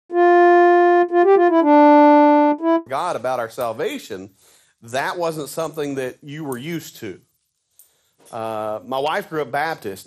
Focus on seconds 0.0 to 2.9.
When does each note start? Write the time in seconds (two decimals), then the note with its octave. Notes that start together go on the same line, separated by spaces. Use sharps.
0.12 F4
1.11 F4
1.24 G4
1.36 F4
1.49 E4
1.62 D4
2.61 E4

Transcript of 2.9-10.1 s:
God about our salvation, that wasn't something that you were used to. Uh, my wife grew up Baptist.